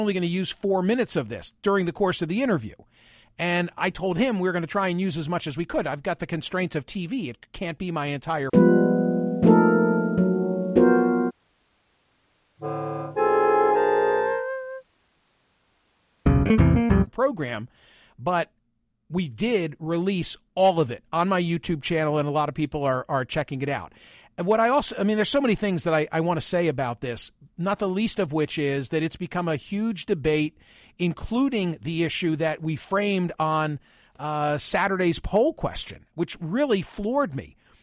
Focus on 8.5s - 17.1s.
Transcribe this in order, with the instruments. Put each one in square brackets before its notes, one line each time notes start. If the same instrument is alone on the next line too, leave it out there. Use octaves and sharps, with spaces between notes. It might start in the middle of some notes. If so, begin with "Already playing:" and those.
[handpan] F3 G3 G#3 B3 F4 B4
F3 A3 A#3 D#4 A4 A#4
F#3
B3 F4 F#4 A#4 C5
[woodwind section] F2 A2 D3
[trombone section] B1 G#4 [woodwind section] C4 F4 G#5 [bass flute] A4
[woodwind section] A#4 A5 [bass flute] C5
[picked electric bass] D#1 B1 C#3
G2 A3
A1 E2 C3 E3
A#3
B1 F2 G3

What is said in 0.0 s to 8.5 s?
only going to use four minutes of this during the course of the interview. And I told him we are going to try and use as much as we could. I've got the constraints of TV, it can't be my entire